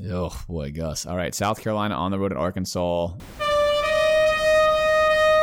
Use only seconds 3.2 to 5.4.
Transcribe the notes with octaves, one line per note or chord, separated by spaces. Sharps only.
D5
D#5
D#5
D#5
D#5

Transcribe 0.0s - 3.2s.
Oh boy, Gus. All right, South Carolina on the road at Arkansas.